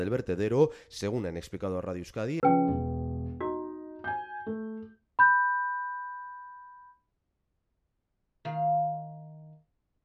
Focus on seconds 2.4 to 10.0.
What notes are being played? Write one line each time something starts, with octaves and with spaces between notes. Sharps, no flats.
C#3 F3 C#4 B4 G5
E1
D#4 F#4
G#5 G6
A3
B5 G6
D#3 F5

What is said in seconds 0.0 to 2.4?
del vertedero. Según han explicado a Radio Euskadi,